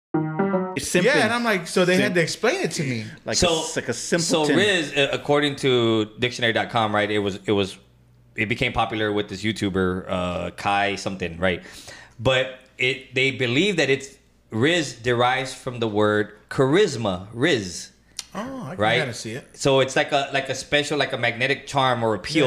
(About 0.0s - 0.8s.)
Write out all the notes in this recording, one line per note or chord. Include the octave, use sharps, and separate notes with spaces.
D#3
G3
F#3